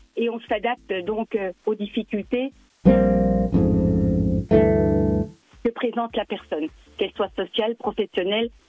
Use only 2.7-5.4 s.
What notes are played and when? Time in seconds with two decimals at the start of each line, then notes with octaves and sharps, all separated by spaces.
2.85 A#1 G3 A#3 C4
3.52 A1 F2 G#2
4.51 D2 G2 E3 A3